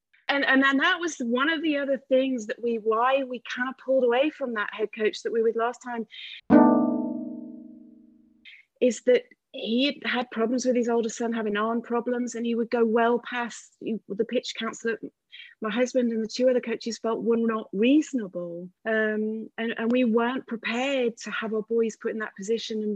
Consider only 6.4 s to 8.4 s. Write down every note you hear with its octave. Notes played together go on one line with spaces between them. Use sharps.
A3 B3 D4 D#4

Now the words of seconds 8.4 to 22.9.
is that he had problems with his older son having arm problems and he would go well past the pitch counts that my husband and the two other coaches felt were not reasonable. Um, and, and we weren't prepared to have our boys put in that position and